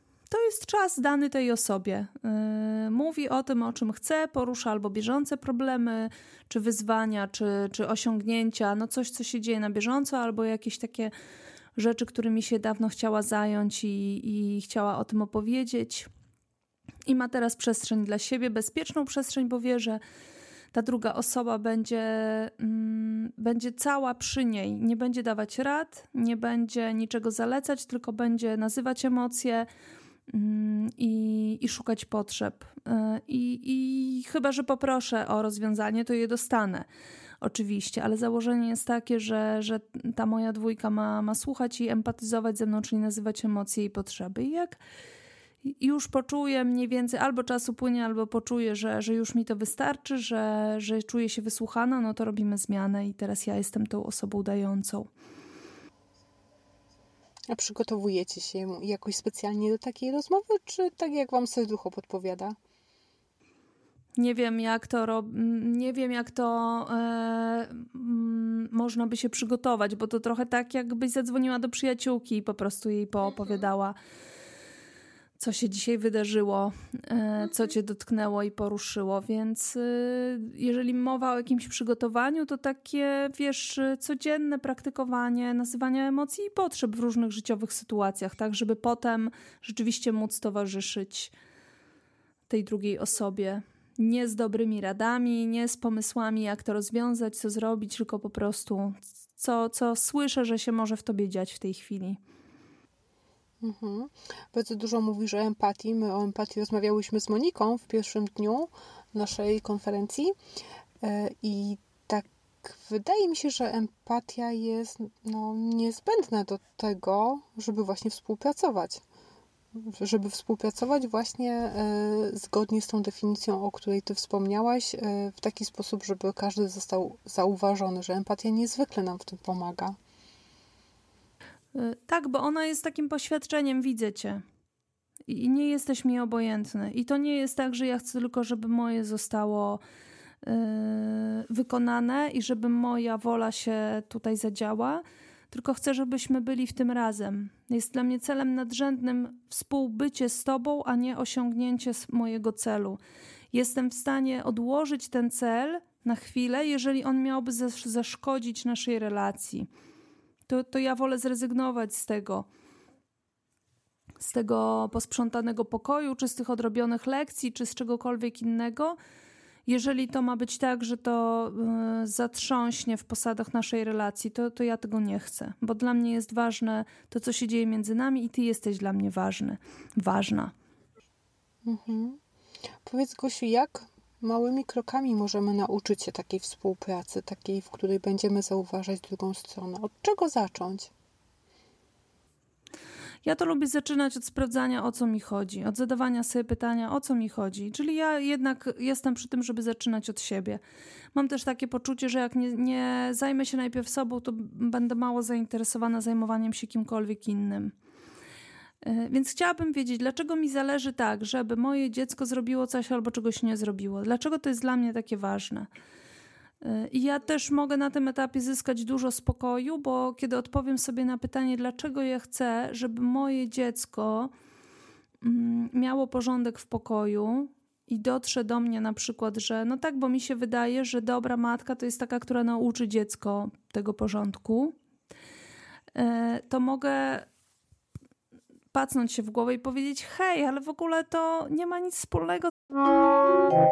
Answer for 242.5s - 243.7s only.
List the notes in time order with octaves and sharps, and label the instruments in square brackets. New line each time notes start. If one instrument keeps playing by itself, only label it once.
[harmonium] C#4
[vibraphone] E4 C#5 C#6
A5
F4 F#4
[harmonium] C#3 E3 [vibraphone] C5 D#5 G5